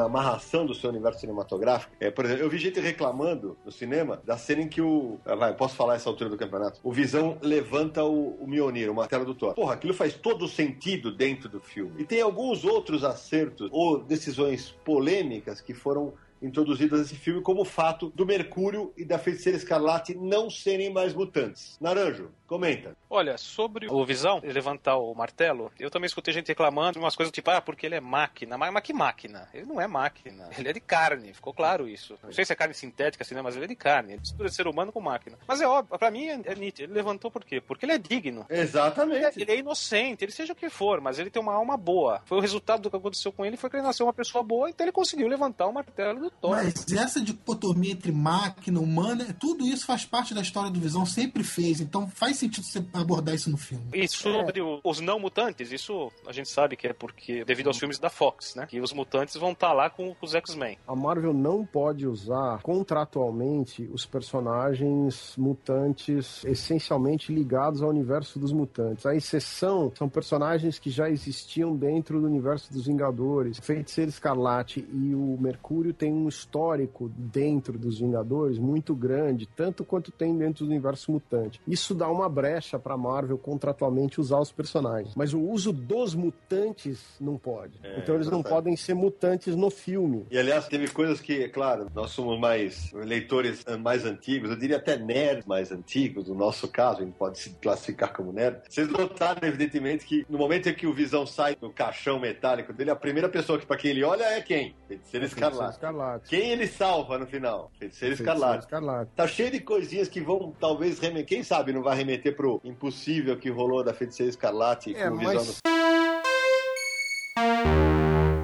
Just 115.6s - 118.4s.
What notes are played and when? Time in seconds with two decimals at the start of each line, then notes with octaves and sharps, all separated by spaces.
115.65 E4
116.24 C5
116.76 C#7
117.37 A#3
117.65 D#2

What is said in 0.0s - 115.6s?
amarração do seu universo cinematográfico, é, por exemplo, eu vi gente reclamando no cinema da cena em que o. ah, Vai, posso falar essa altura do campeonato? O Visão levanta o, o Mjolnir, o martelo do Thor. Porra, aquilo faz todo sentido dentro do filme. E tem alguns outros acertos ou decisões polêmicas que foram introduzidas nesse filme, como o fato do Mercúrio e da Feiticeira Escarlate não serem mais mutantes. Naranjo, comenta. Olha, sobre o Visão ele levantar o martelo, eu também escutei gente reclamando umas coisas tipo, ah, porque ele é máquina. Mas, mas que máquina? Ele não é máquina. Ele é de carne, ficou claro isso. Não sei se é carne sintética, assim, né, mas ele é de carne. Ele mistura ser humano com máquina. Mas é óbvio, pra mim é, é nítido. Ele levantou por quê? Porque ele é digno. Ele é, Exatamente. ele é inocente, ele seja o que for, mas ele tem uma alma boa. Foi o resultado do que aconteceu com ele, foi que ele nasceu uma pessoa boa, então ele conseguiu levantar o martelo do Thor. Mas essa dicotomia entre máquina, humana, tudo isso faz parte da história do Visão, sempre fez. Então faz sentido você abordar isso no filme. E sobre o- os não mutantes, isso a gente sabe que é porque, devido aos filmes da Fox, né? Que os mutantes vão estar lá com os X-Men. A Marvel não pode usar contratualmente os personagens mutantes essencialmente ligados ao universo dos mutantes. A exceção são personagens que já existiam dentro do universo dos Vingadores. Feiticeiro Escarlate e o Mercúrio têm um histórico dentro dos Vingadores muito grande, tanto quanto tem dentro do universo mutante. Isso dá uma brecha para Marvel contratualmente usar os personagens. Mas o uso dos mutantes não pode. então eles não exatamente. podem ser mutantes no filme. E aliás, teve coisas que, é claro, nós somos mais leitores eh, mais antigos, eu diria até nerds mais antigos, no nosso caso, a gente pode se classificar como nerd. Vocês notaram, evidentemente, que no momento em que o Visão sai do caixão metálico dele, a primeira pessoa que para quem ele olha é quem? Feiticeiro Escarlate. Escarlate. Quem ele salva no final? Feiticeiro Escarlate. Escarlate. Tá cheio de coisinhas que vão talvez remeter. Quem sabe não vai remeter pro impossível que rolou da Feiticeira Escarlate É, com o Visão nos